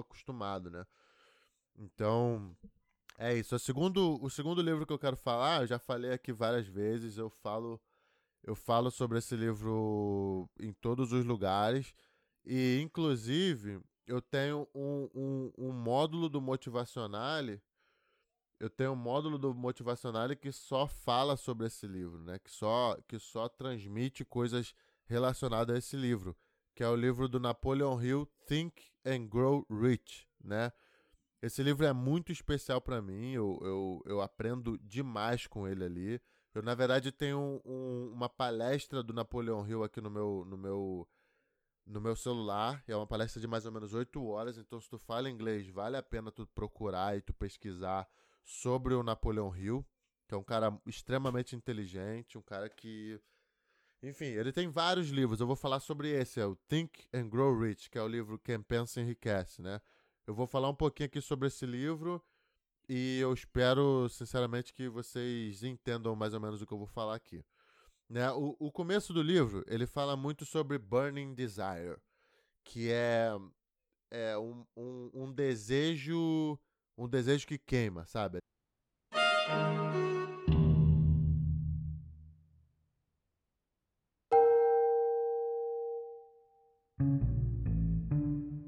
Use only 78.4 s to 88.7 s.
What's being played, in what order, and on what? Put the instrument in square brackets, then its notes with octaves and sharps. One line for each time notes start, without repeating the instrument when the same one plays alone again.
[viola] D#5 F5
D#3 G#3
F#4
[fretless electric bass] E1 D#2
[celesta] A#4 G5
[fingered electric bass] C#3
A#1
A1
D3